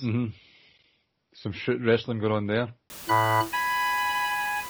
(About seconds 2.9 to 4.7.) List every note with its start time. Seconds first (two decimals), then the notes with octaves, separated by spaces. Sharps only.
3.09 A2 B5 F#6
3.53 G#5 B5